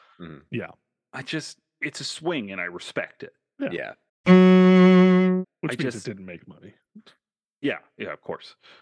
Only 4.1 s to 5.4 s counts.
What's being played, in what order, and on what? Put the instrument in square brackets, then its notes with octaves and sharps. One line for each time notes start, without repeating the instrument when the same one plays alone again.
[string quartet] F#3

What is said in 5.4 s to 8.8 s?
which I means just- it didn't make money. Yeah, yeah, of course.